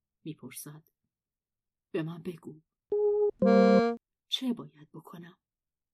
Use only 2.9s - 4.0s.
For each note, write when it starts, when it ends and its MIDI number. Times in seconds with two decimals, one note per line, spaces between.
2.92 3.29 68
3.42 3.79 55
3.42 3.91 58
3.42 3.79 72